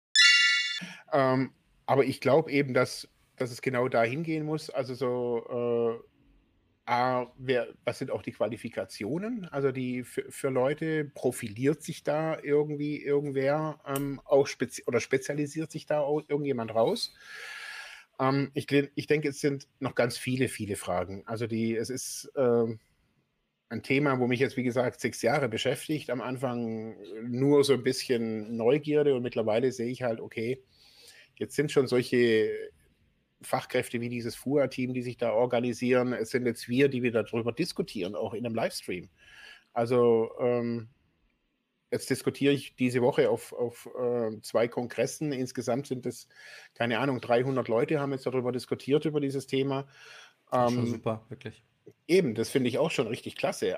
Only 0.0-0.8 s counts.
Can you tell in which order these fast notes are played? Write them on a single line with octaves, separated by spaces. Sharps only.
A6 B6 F6 C#7